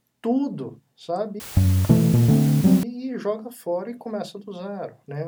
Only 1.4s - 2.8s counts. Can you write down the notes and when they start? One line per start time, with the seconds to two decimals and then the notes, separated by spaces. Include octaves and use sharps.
1.57 F#2
1.89 B2 E3 A3
2.13 A#2
2.28 D3 A3 C4
2.64 F#3 G3 A#3 C4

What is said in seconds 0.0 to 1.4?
Tudo sabe?